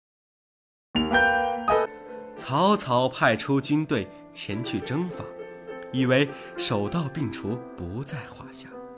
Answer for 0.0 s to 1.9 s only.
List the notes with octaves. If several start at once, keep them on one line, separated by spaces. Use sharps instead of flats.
D#2 F7
A#3 B4 G5 G6
A4 B4 D#5 G#5 D#6